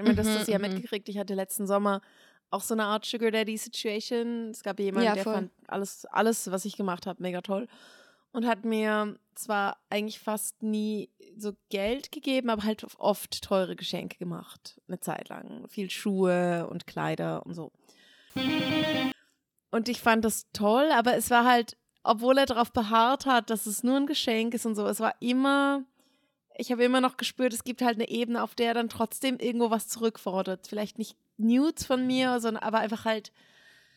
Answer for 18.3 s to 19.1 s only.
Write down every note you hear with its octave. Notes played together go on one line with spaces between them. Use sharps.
C4
D#4
C4
D#4
D#4
C4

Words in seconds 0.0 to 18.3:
Meine, das hast du ja mhm. mitgekriegt. Ich hatte letzten Sommer auch so eine Art Sugar Daddy Situation. Es gab jemanden, Ja, der fand alles, alles, was ich gemacht habe, mega toll. Und hat mir zwar eigentlich fast nie so Geld gegeben, aber halt oft teure Geschenke gemacht. Eine Zeit lang. Viel Schuhe und Kleider und so.